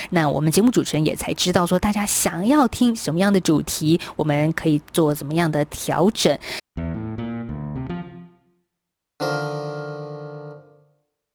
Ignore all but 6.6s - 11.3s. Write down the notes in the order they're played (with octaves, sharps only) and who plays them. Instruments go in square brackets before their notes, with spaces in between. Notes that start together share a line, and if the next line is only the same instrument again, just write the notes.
[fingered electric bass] E2
A2
A#2
D2
C3
F3
[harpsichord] D3 D#3 F3 A#4